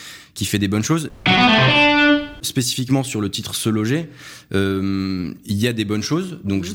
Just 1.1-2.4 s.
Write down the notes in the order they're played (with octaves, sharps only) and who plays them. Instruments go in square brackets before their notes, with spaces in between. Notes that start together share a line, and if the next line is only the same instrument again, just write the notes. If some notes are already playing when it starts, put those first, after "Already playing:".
[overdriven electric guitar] F#3
B3
A3
C3
D4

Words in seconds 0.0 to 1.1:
qui fait des bonnes choses.